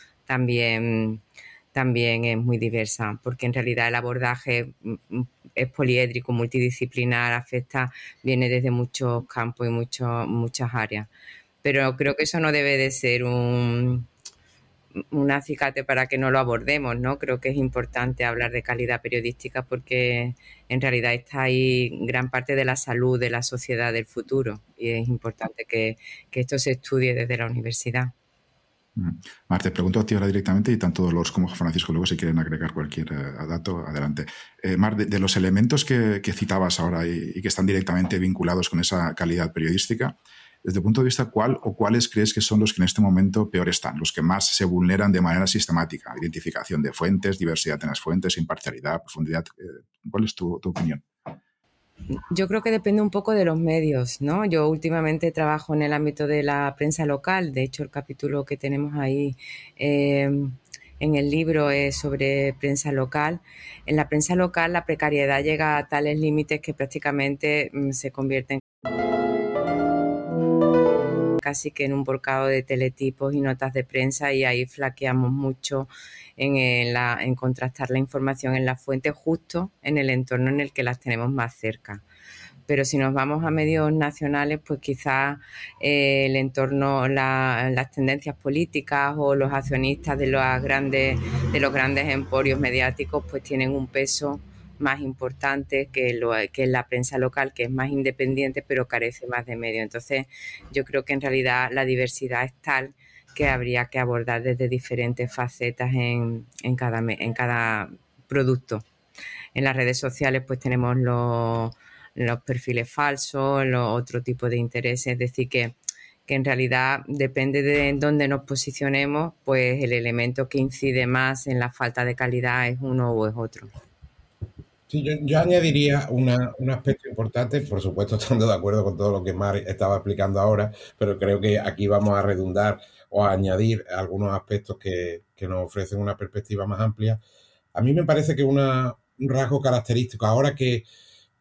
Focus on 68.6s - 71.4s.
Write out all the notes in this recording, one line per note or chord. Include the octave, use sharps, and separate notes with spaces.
B2 A3 C4 F4 G#4 E5
F5
E5
E2 B2 G#3 D4 D5
F5
F5
E3 B3 E4
D5
B4
A4
C3 E3 A3